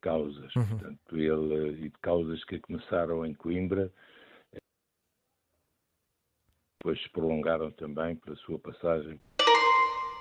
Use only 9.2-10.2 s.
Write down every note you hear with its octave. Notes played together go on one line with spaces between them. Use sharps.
D5
A#4
C6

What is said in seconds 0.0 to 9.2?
causas, uhum. portanto, ele, e de causas que começaram em Coimbra, depois se prolongaram também pela sua passagem